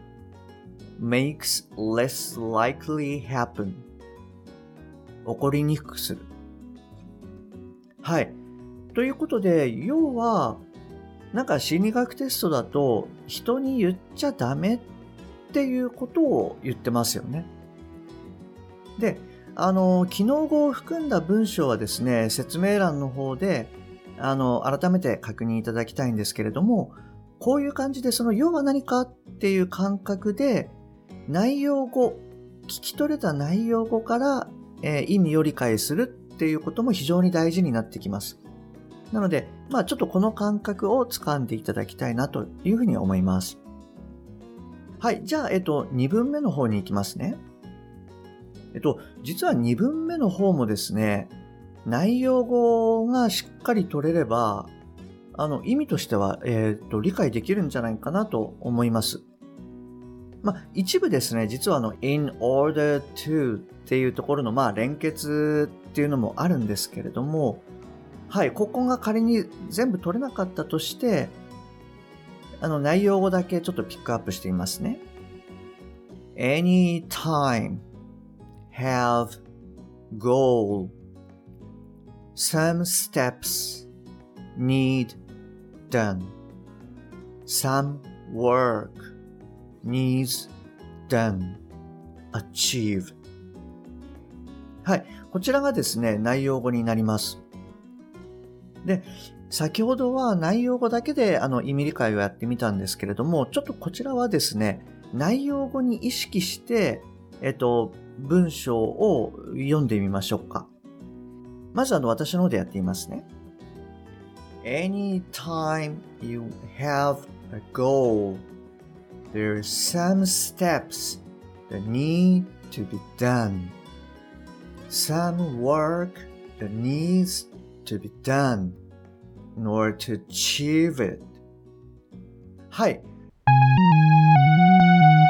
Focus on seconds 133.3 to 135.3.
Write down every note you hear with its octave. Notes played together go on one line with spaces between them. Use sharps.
C3 G#5
G#5
F#3 A#5
F3
D#3 G#5
C#3 F#5
D#3
F3
F#3
F3 F#5
D#3